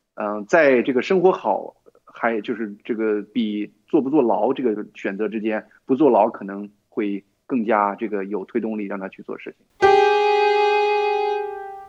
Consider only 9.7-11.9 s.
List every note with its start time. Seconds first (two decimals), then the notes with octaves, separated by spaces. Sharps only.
9.82 G4 G#4